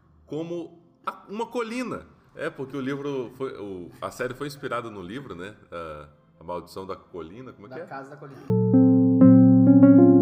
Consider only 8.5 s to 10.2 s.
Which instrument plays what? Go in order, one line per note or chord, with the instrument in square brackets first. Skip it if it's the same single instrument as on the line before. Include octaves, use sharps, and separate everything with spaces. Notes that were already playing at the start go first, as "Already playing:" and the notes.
Already playing: [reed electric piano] A#2 F#3 A4
C4
A#2 F#3 C4
C#4
C#4
F4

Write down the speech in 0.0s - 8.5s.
como uma colina. É porque o livro foi, o- a série foi inspirada no livro, né? A, a maldição da colina, como é que Da é? casa da colina.